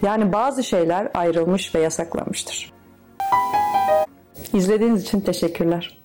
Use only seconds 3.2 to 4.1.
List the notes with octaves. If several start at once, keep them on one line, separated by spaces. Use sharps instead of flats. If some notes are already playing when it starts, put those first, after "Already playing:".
Already playing: G5
B5
G#5
G5
D#5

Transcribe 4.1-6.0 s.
İzlediğiniz için teşekkürler.